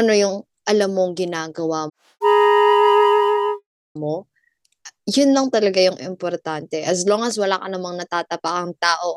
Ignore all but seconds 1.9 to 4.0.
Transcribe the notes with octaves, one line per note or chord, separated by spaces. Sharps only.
G#4 A#5 B5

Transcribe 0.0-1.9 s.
ano yung alam mong ginagawa